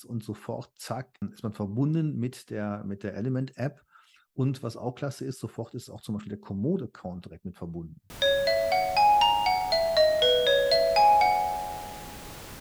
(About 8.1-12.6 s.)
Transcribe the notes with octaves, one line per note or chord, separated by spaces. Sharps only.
C#5
E5
F#5
G#5
A#5
F#5
E5
D#5
B4
C#5
E5
G#5
F#5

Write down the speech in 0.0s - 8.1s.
und sofort, zack, ist man verbunden mit der, mit der Element-App. Und was auch klasse ist, sofort ist auch zum Beispiel der Komoot-Account direkt mit verbunden.